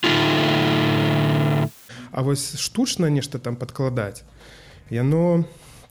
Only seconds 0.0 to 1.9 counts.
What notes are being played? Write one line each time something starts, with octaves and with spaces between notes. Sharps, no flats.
A2 D3 A3 A#3 D#4 F4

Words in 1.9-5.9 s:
А вось штучна нешта там падкладаць яно